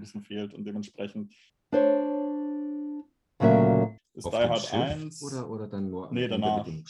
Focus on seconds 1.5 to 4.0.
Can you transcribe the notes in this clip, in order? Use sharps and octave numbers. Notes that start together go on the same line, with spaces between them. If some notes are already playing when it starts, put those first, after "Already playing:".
D4 C5 C#5
D2 A#2 C#3 F#3 A#4 E5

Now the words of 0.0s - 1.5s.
bisschen fehlt und dementsprechend